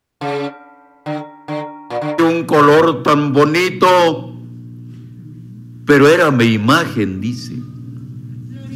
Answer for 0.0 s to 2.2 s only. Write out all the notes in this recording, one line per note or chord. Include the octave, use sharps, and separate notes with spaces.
C#3
D3
D3
A#2
D3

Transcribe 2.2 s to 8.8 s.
un color tan bonito, pero era mi imagen, dice.